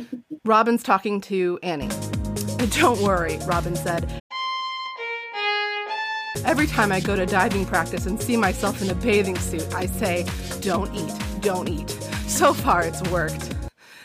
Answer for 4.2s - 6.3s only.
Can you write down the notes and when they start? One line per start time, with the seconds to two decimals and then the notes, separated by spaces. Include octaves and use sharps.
4.33 C6
4.98 A#4
5.34 G#4
5.88 A5